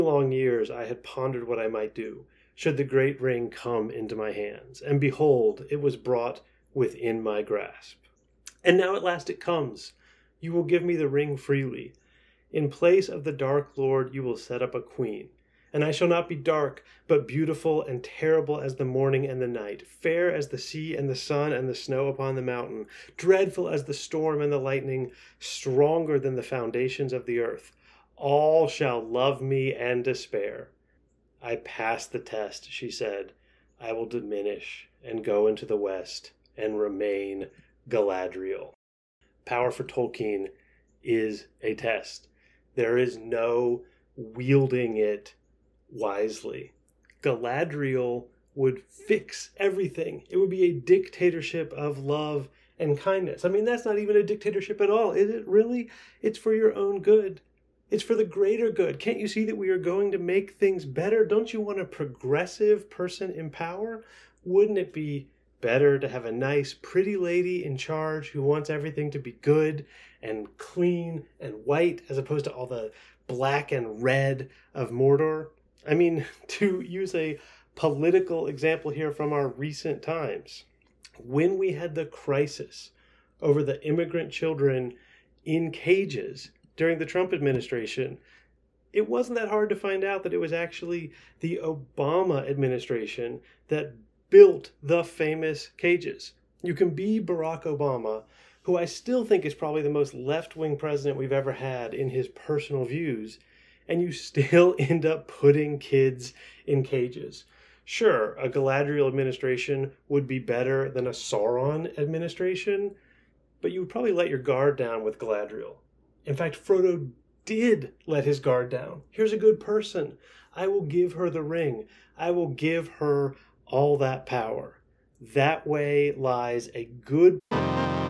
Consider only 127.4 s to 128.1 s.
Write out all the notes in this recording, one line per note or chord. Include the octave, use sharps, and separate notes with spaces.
F2 C3 D#3 G3 A3 B3
A#3 C4